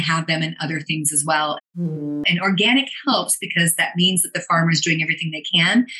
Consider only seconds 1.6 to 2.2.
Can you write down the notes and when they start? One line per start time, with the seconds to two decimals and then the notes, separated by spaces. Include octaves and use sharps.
1.75 F3
1.85 D#3
1.96 D3